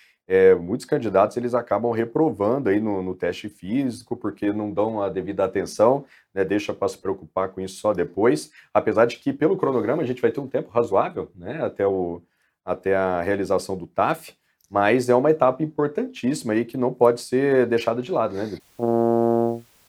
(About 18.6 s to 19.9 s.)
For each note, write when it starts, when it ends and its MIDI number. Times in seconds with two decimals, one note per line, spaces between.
18.80 19.55 46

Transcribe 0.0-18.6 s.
é, muitos candidatos eles acabam reprovando aí no, no, teste físico porque não dão a devida atenção, né, deixa para se preocupar com isso só depois, apesar de que pelo cronograma a gente vai ter um tempo razoável, né, até, o, até a realização do TAF, mas é uma etapa importantíssima aí que não pode ser deixada de lado, né?